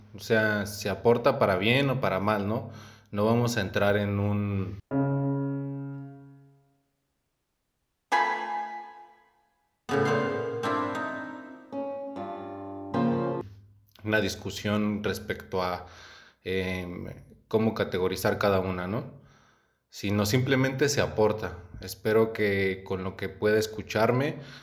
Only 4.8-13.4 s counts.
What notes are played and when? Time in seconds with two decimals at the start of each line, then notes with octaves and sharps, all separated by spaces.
4.91 C#3
8.12 A3 F4 G#5 B5
9.89 A2 C#3 B3
10.05 A#2 C5 F5 C6
10.63 C4 D4 E4 F4
10.95 D#4
11.72 C#4
12.16 G2 F4
12.94 C#3 F3 A#3 C5 G5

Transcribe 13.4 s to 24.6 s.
una discusión respecto a em, cómo categorizar cada una, ¿no? Sino simplemente se aporta. Espero que con lo que pueda escucharme,